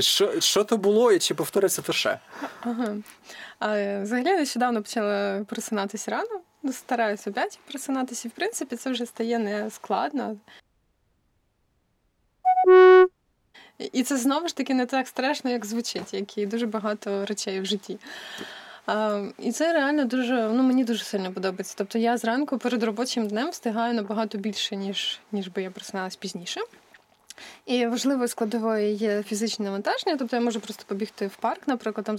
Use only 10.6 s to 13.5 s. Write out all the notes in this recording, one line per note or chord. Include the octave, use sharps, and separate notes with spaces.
F#5
F#5
F#4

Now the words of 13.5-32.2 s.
І це знову ж таки не так страшно, як звучить, як і дуже багато речей в житті. А, І це реально дуже ну мені дуже сильно подобається. Тобто я зранку перед робочим днем встигаю набагато більше, ніж ніж би я просиналась пізніше. І важливою складовою є фізичне навантаження, тобто я можу просто побігти в парк, наприклад, там